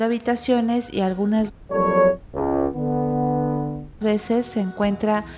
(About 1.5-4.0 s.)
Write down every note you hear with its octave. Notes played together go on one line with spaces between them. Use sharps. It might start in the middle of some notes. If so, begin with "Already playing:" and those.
F2 F#3 G3 A#3 A4 C#5
C#2
D3 B3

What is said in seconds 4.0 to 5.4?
veces se encuentra